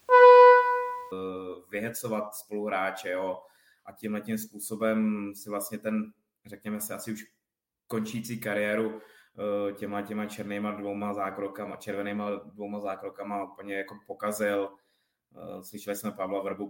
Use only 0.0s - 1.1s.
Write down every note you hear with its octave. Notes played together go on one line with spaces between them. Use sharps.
B4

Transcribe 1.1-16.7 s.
vyhecovat spoluhráče, jo, a tímhle tím způsobem si vlastně ten, řekněme se, asi už končící kariéru eh, těma, těma černýma dvouma zákrokama, červenýma dvouma zákrokama úplně jako pokazil. Slyšeli jsme Pavla Vrbu